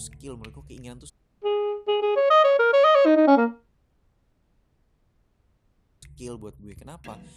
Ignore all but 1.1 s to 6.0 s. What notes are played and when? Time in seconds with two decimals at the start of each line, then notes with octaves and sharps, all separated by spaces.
1.44 G#4
1.87 G#4
2.02 G#4
2.16 C#5
2.30 D#5
2.44 C#5
2.59 A#4
2.73 C#5
2.84 D#5
2.95 C#5
3.06 D#4
3.16 D#4
3.27 C#4
3.37 A#3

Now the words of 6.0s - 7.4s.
skill buat gue. Kenapa?